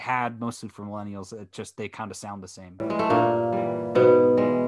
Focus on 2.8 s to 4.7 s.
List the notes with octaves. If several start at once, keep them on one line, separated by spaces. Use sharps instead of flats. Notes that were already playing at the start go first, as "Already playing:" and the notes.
Already playing: A2 E3 G3
G#3
A3
G2 A#2 A#3
E3 G3
G#2 B2 B3
E3 G3 G#3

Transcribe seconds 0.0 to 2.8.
had mostly for millennials. It just they kind of sound the same.